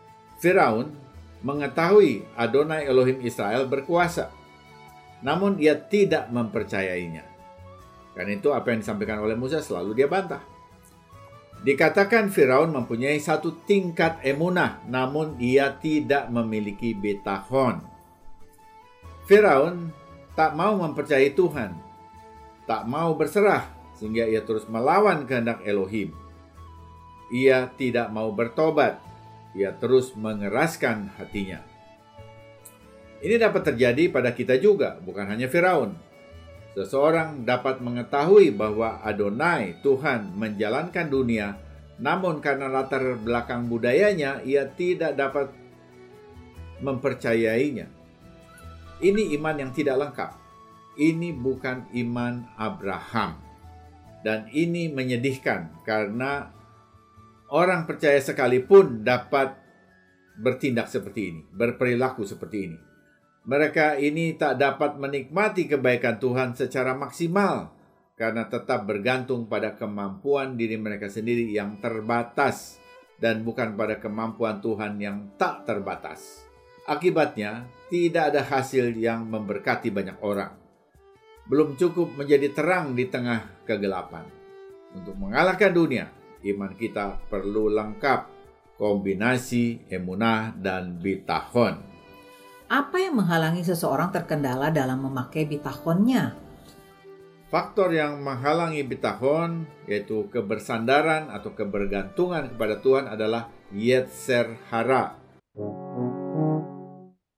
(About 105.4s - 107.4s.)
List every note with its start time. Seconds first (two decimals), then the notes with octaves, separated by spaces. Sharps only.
105.56 G#2 C#3 F#3 C#4 F#4
105.95 B2
106.33 D#3